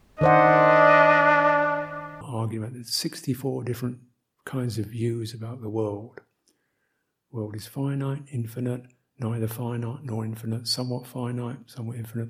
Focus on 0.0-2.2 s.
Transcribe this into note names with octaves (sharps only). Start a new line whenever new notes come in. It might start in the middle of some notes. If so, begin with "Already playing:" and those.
D#3 D4 C5 D#5 F#5